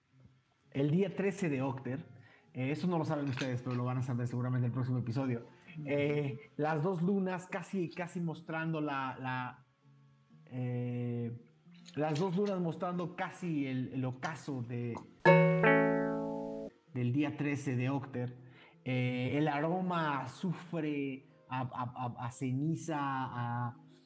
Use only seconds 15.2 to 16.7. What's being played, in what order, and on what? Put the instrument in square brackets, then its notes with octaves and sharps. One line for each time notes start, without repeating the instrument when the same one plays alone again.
[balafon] E3 [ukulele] F#4 C#5
[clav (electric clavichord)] A3 C#4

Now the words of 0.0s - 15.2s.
el día 13 de Octer, eso no lo saben ustedes, pero lo van a saber seguramente en el próximo episodio. las dos lunas casi, casi mostrando la. Las dos lunas mostrando casi el, ocaso de-